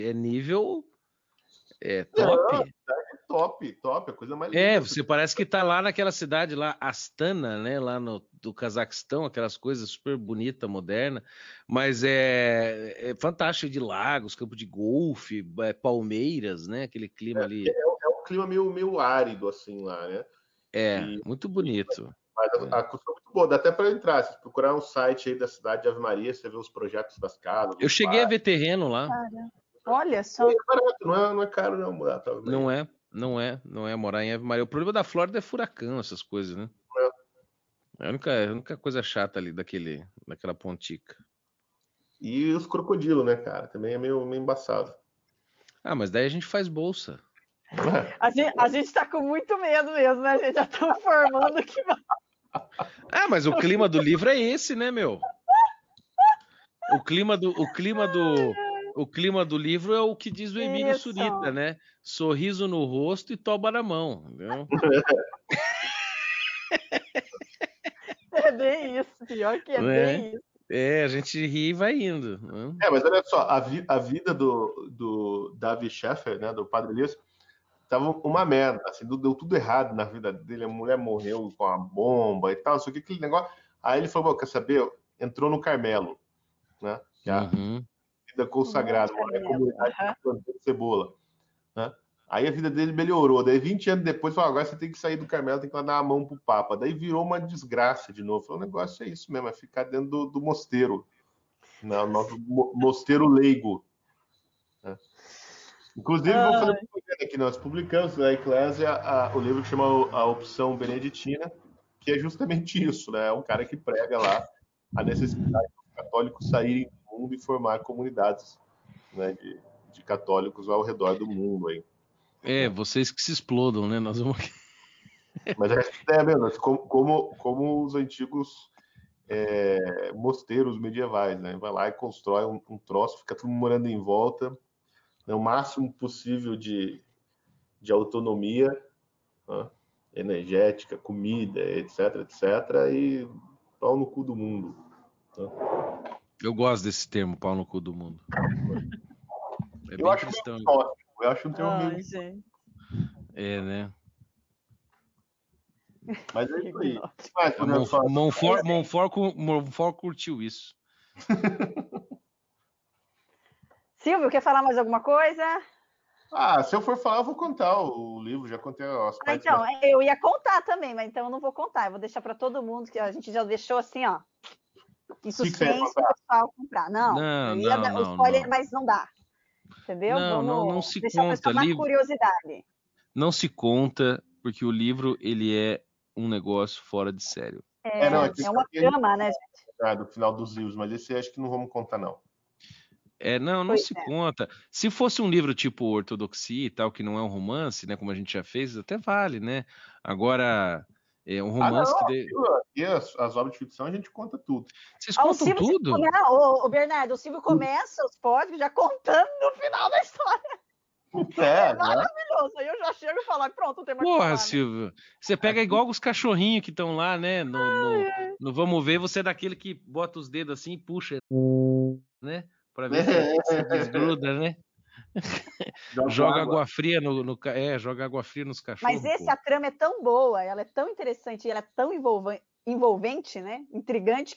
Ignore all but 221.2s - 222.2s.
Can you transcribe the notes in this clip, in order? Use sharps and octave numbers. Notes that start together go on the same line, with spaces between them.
C3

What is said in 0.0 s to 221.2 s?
é nível É top. Não, top, top, a coisa mais linda. É, você parece que tá lá naquela cidade lá, Astana, né, lá no do Cazaquistão, aquelas coisas super bonita, moderna, mas é, é fantástico de lagos, campo de golfe, é, palmeiras, né, aquele clima é, ali. É, é, um clima meio, meio árido assim lá, né? É, e, muito bonito. Mas a, a custa é muito boa, dá até para entrar. Se procurar um site aí da cidade de Ave Maria, você vê os projetos das casas. Eu cheguei a ver terreno lá. Cara, olha só. É barato, não é, não é caro não morar pra Não é, não é, não é morar em Ave Maria. O problema da Flórida é furacão, essas coisas, né? É. é a única, a única coisa chata ali daquele, daquela pontica. E os crocodilos, né, cara? Também é meio, meio embaçado. Ah, mas daí a gente faz bolsa. A gente, a gente tá com muito medo mesmo, né? A gente já tá formando que. Ah, mas o clima do livro é esse, né, meu? O clima do, o clima do, o clima do livro é o que diz o Emílio Isso. Surita, né? Sorriso no rosto e toba na mão, entendeu? É bem isso, pior que é, é bem isso. É, a gente ri e vai indo. Né? É, mas olha só, a, vi, a vida do, do Davi Sheffer, né, do Padre Elias, tava uma merda, assim, deu tudo errado na vida dele, a mulher morreu com a bomba e tal, só que aquele negócio. Aí ele falou, quer saber? Entrou no Carmelo, né? Já, uhum. Vida consagrada, uhum. uma comunidade uhum. de cebola, né? Aí a vida dele melhorou. Daí, 20 anos depois, falou: agora você tem que sair do Carmelo, tem que lá dar a mão pro Papa. Daí virou uma desgraça de novo. Falou: o negócio é isso mesmo, é ficar dentro do, do mosteiro. Né? O nosso mosteiro leigo. Né? Inclusive, ah. vou fazer coisa aqui: nós publicamos na Eclésia o livro que chama A Opção Beneditina, que é justamente isso, né? É um cara que prega lá a necessidade dos católicos saírem mundo e formar comunidades né, de, de católicos ao redor do mundo aí. É, vocês que se explodam, né? Nós vamos. Mas é ideia mesmo, como, como, como os antigos é, mosteiros medievais, né? Vai lá e constrói um, um troço, fica todo mundo morando em volta, né? o máximo possível de, de autonomia né? energética, comida, etc, etc, e pau no cu do mundo. Né? Eu gosto desse termo, pau no cu do mundo. É eu acho cristão. Meio eu acho um termo Ai, meio... gente. É, né? Mas é isso aí. Monfort, Monfort, Monfort, Monfort curtiu isso. Silvio, quer falar mais alguma coisa? Ah, se eu for falar, eu vou contar o livro, já contei as ah, Então, mais... eu ia contar também, mas então eu não vou contar. Eu vou deixar para todo mundo, que a gente já deixou assim, ó. Em suspense o pessoal comprar. Não, não, ia não, dar o spoiler, não. mas não dá. Entendeu? Não, Vamos não, não se conta. Livro... curiosidade. Não se conta, porque o livro ele é um negócio fora de sério. É, é, não, é, é uma trama, né, gente? Do final dos livros, mas esse acho que não vamos contar, não. É, não, não pois se é. conta. Se fosse um livro tipo Ortodoxia e tal, que não é um romance, né, como a gente já fez, até vale, né? Agora, é um romance ah, não, que. De... As, as, obras de ficção a gente conta tudo. Vocês ah, contam tudo? Come... O, o, Bernardo, o Silvio começa os pódios já contando no final da história. É, é maravilhoso. Aí eu já chego e falo, pronto, tem mais Porra, Silvio. Né? Você pega igual os cachorrinhos que estão lá, né? No, no, no, Vamos Ver, você é daquele que bota os dedos assim e puxa,